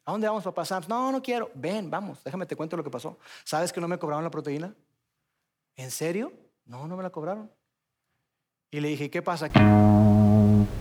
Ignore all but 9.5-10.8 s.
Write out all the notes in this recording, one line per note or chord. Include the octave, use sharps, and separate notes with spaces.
C2 G#2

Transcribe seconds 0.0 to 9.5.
¿A dónde vamos, papá Sam? No, no quiero. Ven, vamos, déjame te cuento lo que pasó. ¿Sabes que no me cobraron la proteína? ¿En serio? No, no me la cobraron. Y le dije, ¿qué pasa?